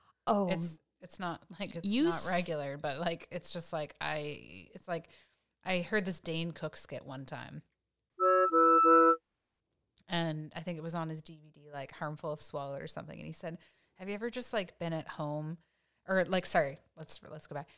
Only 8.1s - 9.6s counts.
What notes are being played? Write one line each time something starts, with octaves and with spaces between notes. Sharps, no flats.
F#4 C#5 E6
E4 B4 E6
E4 B4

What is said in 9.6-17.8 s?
And I think it was on his DVD, like Harmful of Swallow or something. And he said, Have you ever just like been at home or like sorry, let's let's go back.